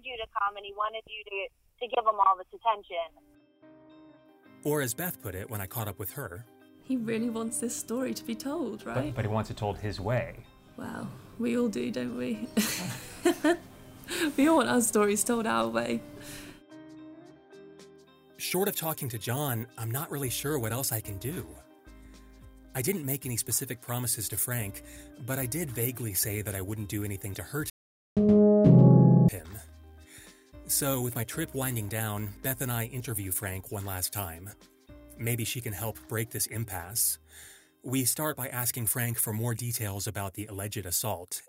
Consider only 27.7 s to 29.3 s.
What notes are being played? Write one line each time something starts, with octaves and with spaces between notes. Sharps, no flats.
G#3
G#3
C3 E3 F#3 G#3 C#4
F3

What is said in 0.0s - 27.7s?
you to come, and he wanted you to to give him all this attention. Or as Beth put it when I caught up with her, He really wants this story to be told, right? But, but he wants it told his way. Well, we all do, don't we? we all want our stories told our way. Short of talking to John, I'm not really sure what else I can do. I didn't make any specific promises to Frank, but I did vaguely say that I wouldn't do anything to hurt